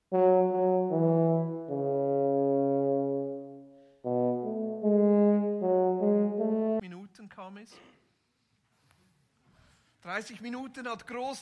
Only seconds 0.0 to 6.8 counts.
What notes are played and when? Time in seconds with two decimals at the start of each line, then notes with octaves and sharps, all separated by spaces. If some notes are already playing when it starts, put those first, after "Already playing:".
0.12 F#3
0.52 F#3
0.91 E3
1.70 C#3
4.05 B2
4.44 A3
4.83 G#3
5.61 F#3
6.00 G#3
6.39 A3